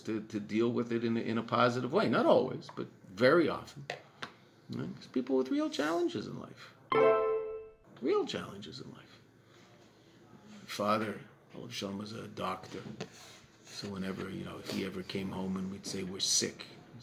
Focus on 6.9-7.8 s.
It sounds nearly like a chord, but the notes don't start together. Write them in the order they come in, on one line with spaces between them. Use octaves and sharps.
C6 A4 G5 C5 E5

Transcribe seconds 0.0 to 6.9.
to, to deal with it in a, in a positive way. Not always, but very often. Right? people with real challenges in life,